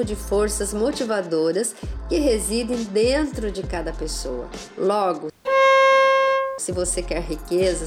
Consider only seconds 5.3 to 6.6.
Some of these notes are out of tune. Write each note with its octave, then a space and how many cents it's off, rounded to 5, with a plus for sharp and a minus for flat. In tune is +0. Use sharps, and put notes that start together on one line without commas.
C5 +45